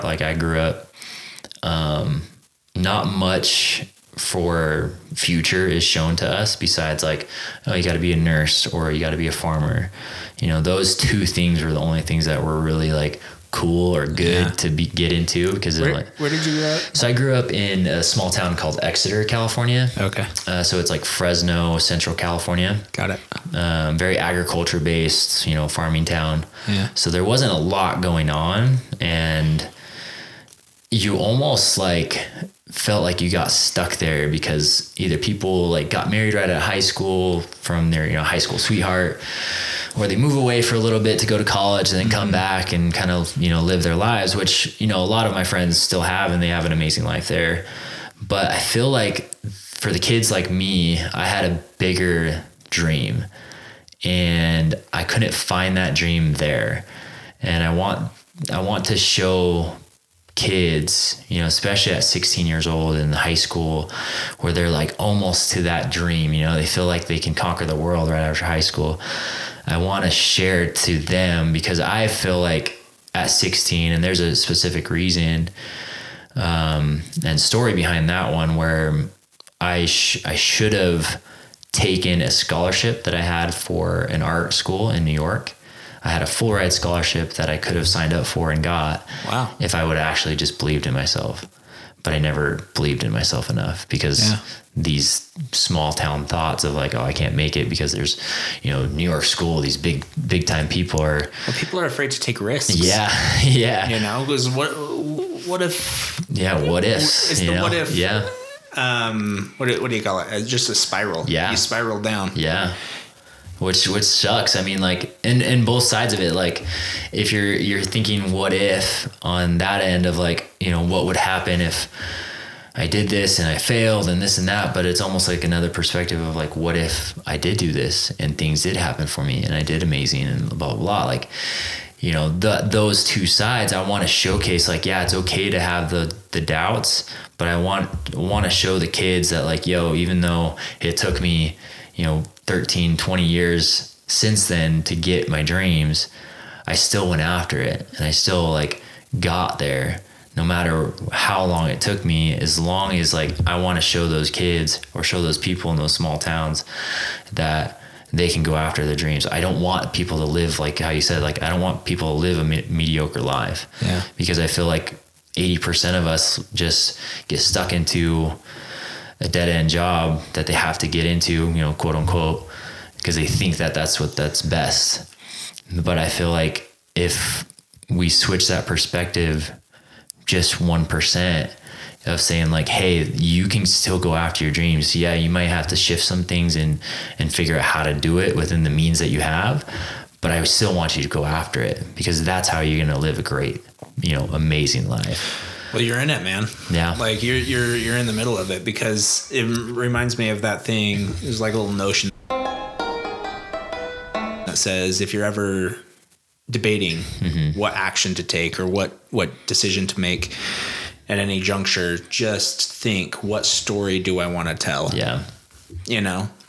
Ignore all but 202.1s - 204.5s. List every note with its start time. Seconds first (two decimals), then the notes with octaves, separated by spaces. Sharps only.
202.30 C4
202.45 G#5
202.79 A#4
203.05 G#4
203.24 G4
203.53 E5
203.72 B4
204.15 A3